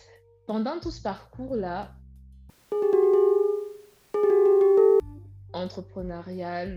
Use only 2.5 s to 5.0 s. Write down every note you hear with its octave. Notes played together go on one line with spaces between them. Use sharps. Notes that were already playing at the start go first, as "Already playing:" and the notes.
G#4
G4
F#4
G4
G#4
G#4
G4
F#4
G4
G4
A4